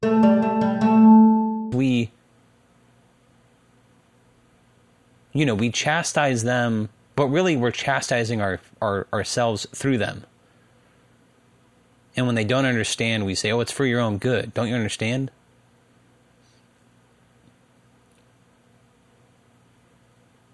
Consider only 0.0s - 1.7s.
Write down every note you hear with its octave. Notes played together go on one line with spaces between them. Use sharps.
A3
G3
A3
G3
A3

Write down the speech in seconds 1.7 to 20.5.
we you know, we chastise them, but really we're chastising our, our ourselves through them. And when they don't understand, we say, "Oh, it's for your own good." Don't you understand?